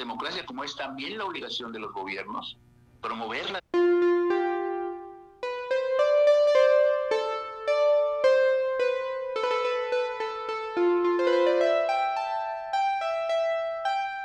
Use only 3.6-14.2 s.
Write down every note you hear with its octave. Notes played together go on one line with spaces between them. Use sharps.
F4
F4
G4
B4
C5
D5
D5
D5
C5
A4
D5
C5
B4
A4
B4
A4
B4
B4
A4
A4
F4
F4
C5
B4
C5
D5
E5
G5
A5
G5
E5
E5
G5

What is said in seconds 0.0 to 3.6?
democracia como es también la obligación de los gobiernos. Promover la